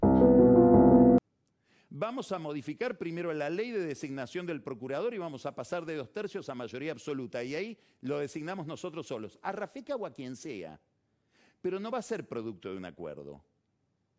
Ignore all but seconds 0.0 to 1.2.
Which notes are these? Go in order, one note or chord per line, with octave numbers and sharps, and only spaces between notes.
C2
B3
B2
F4
C2
B3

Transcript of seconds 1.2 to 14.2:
Vamos a modificar primero la ley de designación del procurador y vamos a pasar de dos tercios a mayoría absoluta. Y ahí lo designamos nosotros solos, a Rafeca o a quien sea. Pero no va a ser producto de un acuerdo.